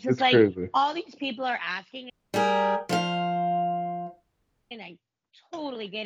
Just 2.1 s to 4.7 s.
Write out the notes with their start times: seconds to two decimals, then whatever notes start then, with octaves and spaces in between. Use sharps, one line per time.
2.34 G3 G4 G#4 A#4
2.89 F3 C5 F5